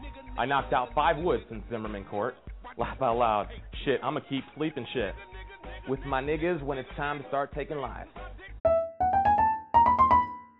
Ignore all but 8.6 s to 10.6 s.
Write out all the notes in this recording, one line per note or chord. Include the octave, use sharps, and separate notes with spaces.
E5
F#5
G5
G#5
A5
A#5
B5
C6
B5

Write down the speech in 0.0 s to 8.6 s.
I knocked out five woods since Zimmerman court. Laugh out loud. Shit, I'ma keep sleeping shit. With my niggas when it's time to start taking lives.